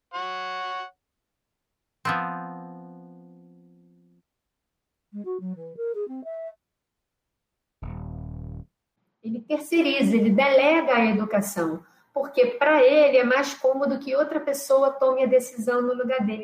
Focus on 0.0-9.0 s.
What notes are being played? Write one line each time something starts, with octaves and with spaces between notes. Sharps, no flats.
C#5 F#5
F3 B3 C4
G#3
F#4
F#3
E3
A#4
G#4
C4
E5
D#1